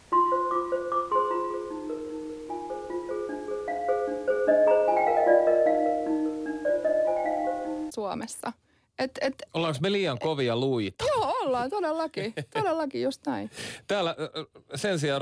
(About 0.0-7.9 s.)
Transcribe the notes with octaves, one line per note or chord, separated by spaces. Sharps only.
F4 C6
C5
F4 D6
C5
F4 D6
G#4 C5 C6
F4 A#5
G#4 C5
D#4
A#4
D#4
A#4
F4 G#5
G#4 C5
F4
G#4 C5
D4
G#4 C5
D4 F5
G#4 C5
D4
G#4 C5
D4 D#5
G#4 C5 A#5
F4 G#5
G5
A#4 F5
D#5
F4 D5
A#4 D#5
D#4 F5
A#4
D#4
A#4
D4
F4 C5 D5
D4 D#5
F4 C5 G#5
G5
D#4 F5
G4 C5
D#4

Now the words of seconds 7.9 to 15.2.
Suomessa. Et, et, Ollaanko me liian kovia luita? Joo, ollaan todellakin. Todellakin just näin. Täällä sen sijaan